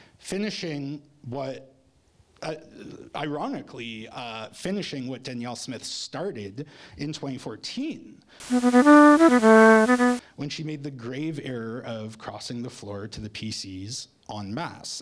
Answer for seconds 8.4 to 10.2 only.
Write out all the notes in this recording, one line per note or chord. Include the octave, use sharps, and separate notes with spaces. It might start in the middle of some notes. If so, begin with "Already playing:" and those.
B3
B3
B3
D4
E4
B3
A3
B3
B3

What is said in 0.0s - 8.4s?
finishing what, uh, ironically, uh, finishing what Danielle Smith started in 2014